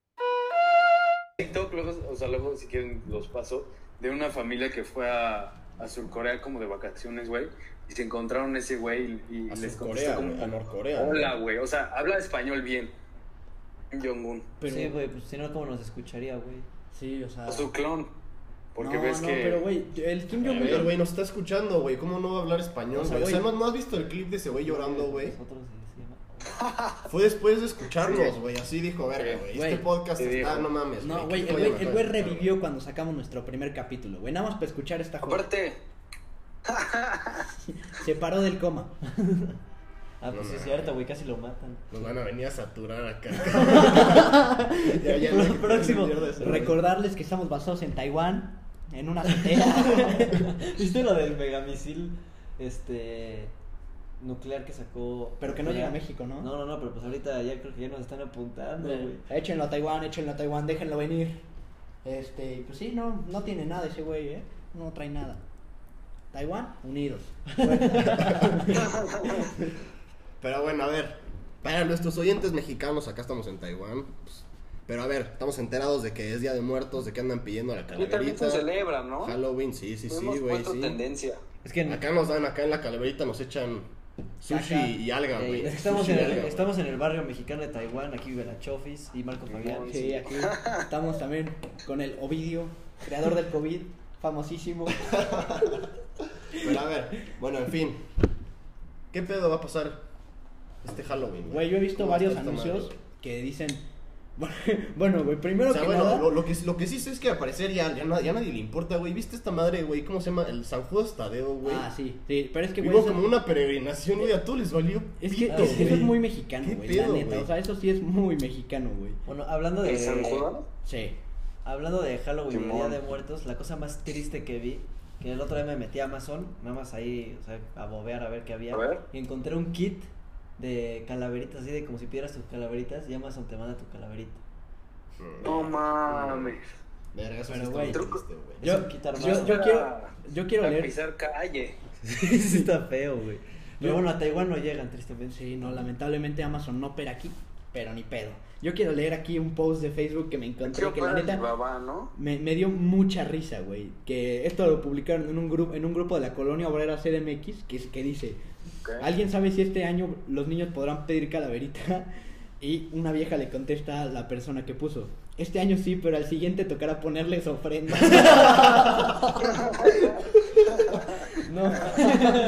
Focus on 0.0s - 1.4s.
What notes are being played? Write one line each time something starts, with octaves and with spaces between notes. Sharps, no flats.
B4
F5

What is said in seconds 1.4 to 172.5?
TikTok, luego, o sea, luego si quieren los paso, de una familia que fue a, a Surcorea como de vacaciones, güey. Y se encontraron ese güey y, A les Surcorea, contestó como a Norcorea. Hola, güey. O sea, habla español bien. Jong-un. Pero, Sí, güey, pues si no, ¿cómo nos escucharía, güey? Sí, o sea. O su clon. Porque no, ves no, que. pero güey, el Kim Jong-un. ver, güey, nos está escuchando, güey. ¿Cómo no va a hablar español, O sea, güey? O sea. ¿no, has visto el clip de ese güey llorando, güey? Fue después de escucharnos, güey. Así dijo, verga, güey. Güey. Este podcast Sí, está, no mames. No, ¿qué güey, el güey, el revivió cuando sacamos nuestro primer capítulo, güey. Nada más para escuchar esta joya. Aparte, Se paró del coma. Ah, pues No sí es cierto, güey, casi lo matan. Nos van a venir a saturar acá. ya, ya, próximo. Recordarles que estamos basados en Taiwán, en una azotea. ¿Viste lo del megamisil este nuclear que sacó? Pero que no llega a México, ¿no? No, no, no, pero pues ahorita ya creo que ya nos están apuntando, güey. échenlo a Taiwán, échenlo a Taiwán, déjenlo venir. Este, pues sí, no, no tiene nada ese güey, ¿eh? No trae nada. Taiwán, unidos. Pero bueno, a ver. Para nuestros oyentes mexicanos, acá estamos en Taiwán. pues, pero a ver, estamos enterados de que es Día de Muertos, de que andan pidiendo la y también calaverita. se celebra, ¿no? Halloween, sí, sí, sí, güey, sí. tendencia. Es que Acá nos dan, acá en la calaverita nos echan sushi Acá. y alga, Ey, güey. es que estamos, en el, alga, estamos en el barrio mexicano de Taiwán, aquí vive la Chofis y Marco Fabián. Sí, aquí estamos también con el Ovidio, creador del COVID, famosísimo. Pero a ver, bueno, en fin. ¿Qué pedo va a pasar este Halloween? Güey, yo he visto ¿Cómo varios anuncios madre? que dicen. Bueno, güey, primero O sea, que bueno, nada. lo, lo que, lo que sí sé es que al parecer ya, ya, ya nadie le importa, güey. ¿Viste esta madre, güey? ¿Cómo se llama? El San Judas Tadeo, güey. Ah, sí, sí, pero es que, güey. Hubo eso- como una peregrinación, güey. A todos les valió. Es que pito, eso es muy mexicano, ¿Qué güey, la neta. güey? O sea, eso sí es muy mexicano, güey. Bueno, hablando de ¿El San Judas? Sí. hablando de Halloween y Día de Muertos, la cosa más triste que vi, que el otro día me metí a Amazon, nada más ahí, o sea, a bobear a ver qué había. A ver. Y encontré un kit de calaveritas, así de como si pidieras tus calaveritas y Amazon te manda tu calaverita. No mames. Verga, eso sí Pero, güey, yo, yo quiero, yo quiero A leer. pisar calle. sí está feo, güey. Pero bueno, a Taiwán no llegan, tristemente. Sí, no, lamentablemente Amazon no opera aquí, pero ni pedo. Yo quiero leer aquí un post de Facebook que me encontré que la neta ¿no? me, me dio mucha risa, güey. Que esto lo publicaron en un grupo en un grupo de la colonia obrera CDMX que, que dice. ¿alguien sabe si este año los niños podrán pedir calaverita? Y una vieja le contesta a la persona que puso, este año sí, pero al siguiente tocará ponerles ofrenda. No, no,